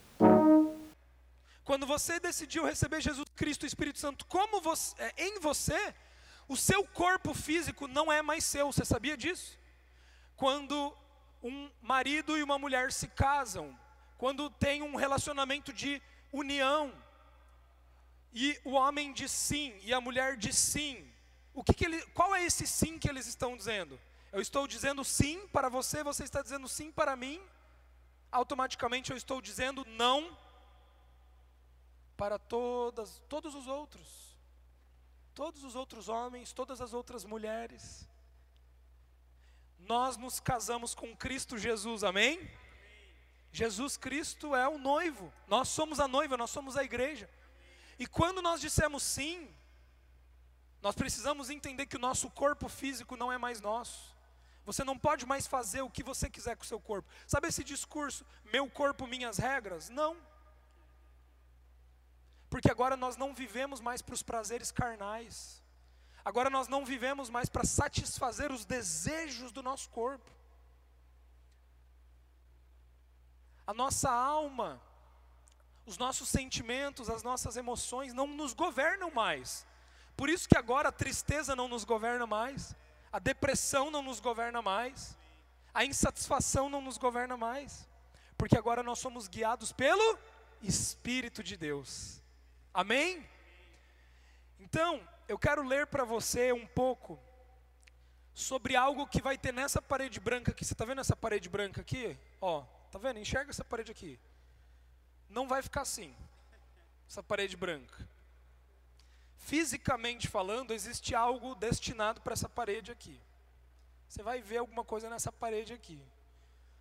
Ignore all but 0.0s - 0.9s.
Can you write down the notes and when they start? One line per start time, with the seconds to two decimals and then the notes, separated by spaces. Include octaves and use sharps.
0.20 A2 F#3 A3 D#4